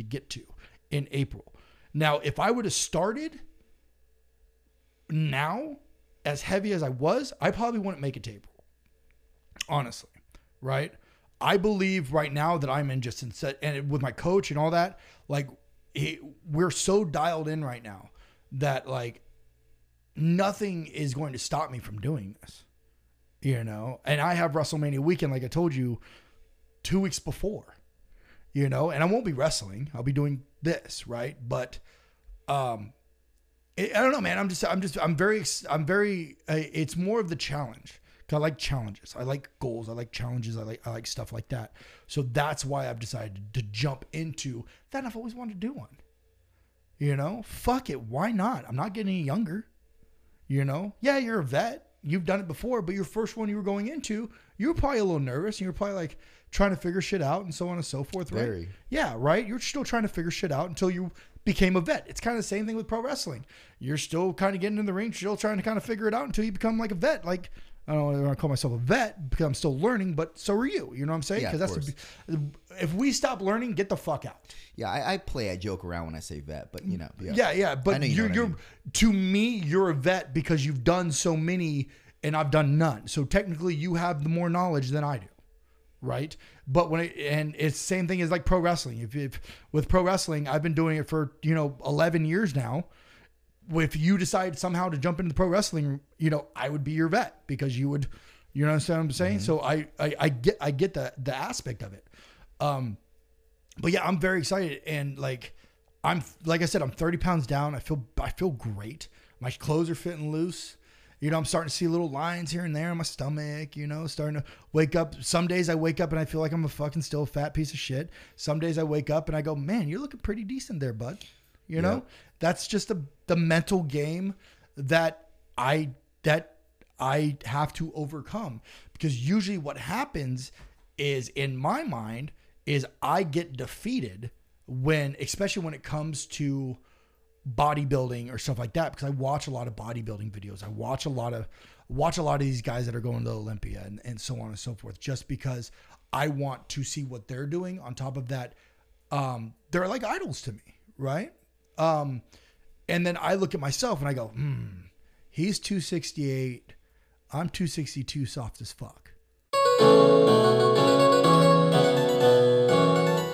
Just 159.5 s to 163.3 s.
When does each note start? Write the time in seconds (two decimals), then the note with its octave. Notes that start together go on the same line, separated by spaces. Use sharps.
159.53 C#5
159.65 B4
159.79 E2 C#3 E3 A3 C#4 A4
160.27 B2 A3 E4
160.44 F#4
160.60 F#4
160.76 C#3 F#3 C#4 E4 A4
160.87 B4
161.00 C#5
161.12 B4
161.24 E2 E3 C#4 E4 C#5
161.33 E5
161.42 C#5
161.72 C#3 F#3 B3 E4 E5
161.84 F#5
161.97 A5
162.09 B5
162.20 B2 B3 E4 A5
162.69 F#2 E3 C#4 F#5
162.96 F#5
163.07 A5
163.17 B5